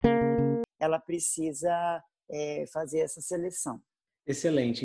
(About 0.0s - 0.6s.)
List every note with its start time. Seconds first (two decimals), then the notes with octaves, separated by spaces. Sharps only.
0.04 C#3 A#3
0.21 C#3
0.38 C#3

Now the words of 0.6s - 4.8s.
ela precisa é, fazer essa seleção. Excelente.